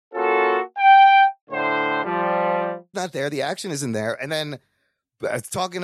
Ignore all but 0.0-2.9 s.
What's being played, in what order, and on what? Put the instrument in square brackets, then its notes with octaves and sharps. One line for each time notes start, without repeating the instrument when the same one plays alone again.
[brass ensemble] A#3 C#4 F4 F#4 A4
G5
A2 D3 C5
F3 G3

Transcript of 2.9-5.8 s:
not there. The action isn't there. And then uh, talking